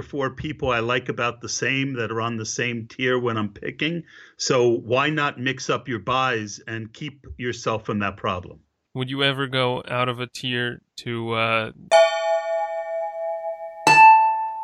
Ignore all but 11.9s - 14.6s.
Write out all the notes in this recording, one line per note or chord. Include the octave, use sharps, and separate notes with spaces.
E5 G#5
A5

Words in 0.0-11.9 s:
four people I like about the same that are on the same tier when I'm picking. So why not mix up your byes and keep yourself from that problem? Would you ever go out of a tier to uh,